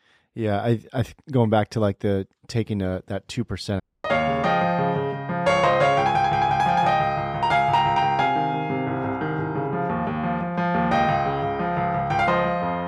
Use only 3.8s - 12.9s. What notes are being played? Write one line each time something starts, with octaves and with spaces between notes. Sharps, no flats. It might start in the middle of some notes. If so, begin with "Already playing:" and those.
D#5
D#2 C#5 F5
C#3
F3 D#5 G5
F3
C#3
C#3
C#3
F3
C#2 C#5 F5
C#2 C5 D#5
C#3 C#5 F5
C#2 G5
G#5
C#2 G5
G#5
C#2 G5
G#5
C#2 G5
G#5
F3 G5
G#5
C#2 D#5 G5
C#2
C#2
C#2
A#5
C#2 F5 G#5
C#2
G5 A#5
C#2
G5 A#5
C#2
C3 F5 G#5
D#3
D#3
C3
C2
C2
D#3
C2
C#3
F3
D#2
D#2
F3
F3
F3
D#2
C#2 D#5 G5
C#2
C#3
C#2
F3
C#2
C#2
C#2 G5
F5
F3 C5 D#5
F3
F2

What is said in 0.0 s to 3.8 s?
Yeah, I, I going back to like the taking a, that two percent.